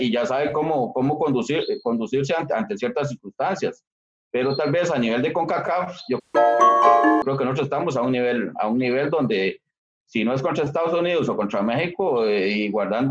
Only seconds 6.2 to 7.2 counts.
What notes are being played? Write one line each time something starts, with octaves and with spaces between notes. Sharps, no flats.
F4 A#4 D5 F5 A5
F4 F#4 E5 C#6
G#4 A4 D5 F5 G#5 C6
D#4